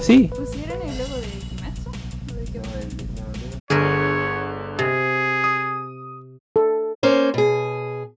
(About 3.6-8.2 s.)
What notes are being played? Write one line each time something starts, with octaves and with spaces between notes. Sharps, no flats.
G1 D3 G#4 A#4 C#5 E5
C3 G#4
D#6
A4
A#3 C#4 C5
B2 G#4